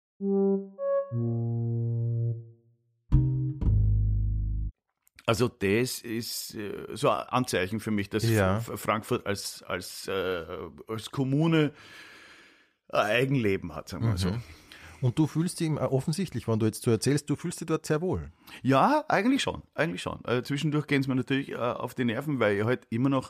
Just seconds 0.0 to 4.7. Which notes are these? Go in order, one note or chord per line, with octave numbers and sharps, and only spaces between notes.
G3
C#5
A#2
C3 D#4
G#1 D#2